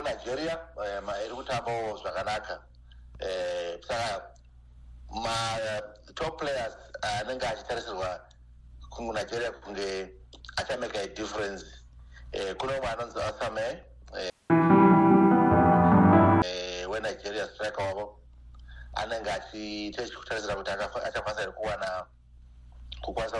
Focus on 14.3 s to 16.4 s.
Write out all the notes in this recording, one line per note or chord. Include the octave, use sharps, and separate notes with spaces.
E3
G3
E3
G3
B3
F2
B3
G2
E4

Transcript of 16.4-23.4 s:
wenigeria striker wavo anenge achitarisira kuti achakwanisa iri kuwana kukwanisa